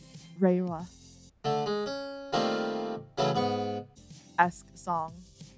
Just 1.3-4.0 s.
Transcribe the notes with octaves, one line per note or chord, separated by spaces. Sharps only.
D3 A3
G#3
C#4
D#3 G3 A3 A#3 C4 F4
C#3 E3 F#3 A3 C#4
G#2 B3 C#6